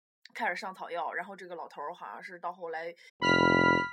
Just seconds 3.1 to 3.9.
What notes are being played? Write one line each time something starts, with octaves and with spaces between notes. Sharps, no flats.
F1 B5 F6 B6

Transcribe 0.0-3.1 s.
开始上草药。然后这个老头儿好像是到后来